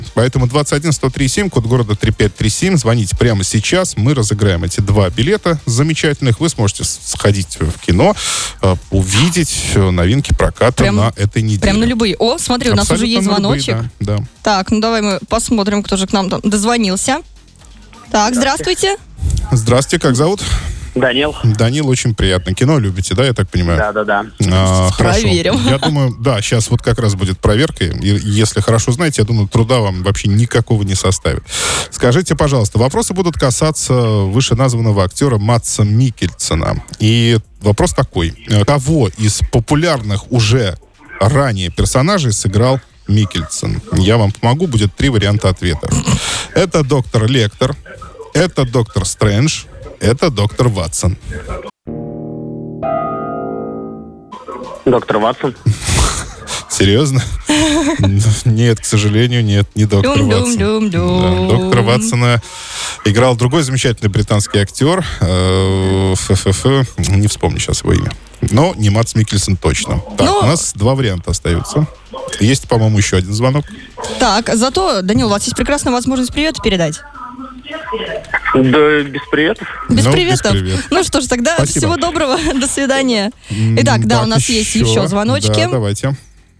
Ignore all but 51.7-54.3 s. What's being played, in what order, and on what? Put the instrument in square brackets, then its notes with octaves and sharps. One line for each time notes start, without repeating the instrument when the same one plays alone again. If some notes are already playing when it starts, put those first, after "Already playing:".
[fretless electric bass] D#2 A#2
[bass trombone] A1 [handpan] E5 [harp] F5 G5 D#6